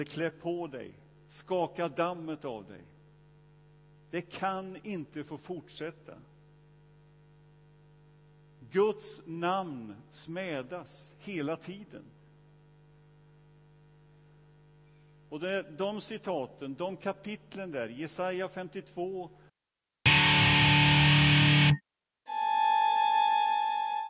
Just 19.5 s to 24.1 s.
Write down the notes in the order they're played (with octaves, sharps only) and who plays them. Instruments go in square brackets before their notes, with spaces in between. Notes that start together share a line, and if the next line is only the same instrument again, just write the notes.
[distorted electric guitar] D3 F#3
[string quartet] G#5 A5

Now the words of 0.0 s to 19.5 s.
klä på dig, skaka dammet av dig. Det kan inte få fortsätta. Guds namn smädas hela tiden. Och det, de citaten, de kapitlen där, Jesaja 52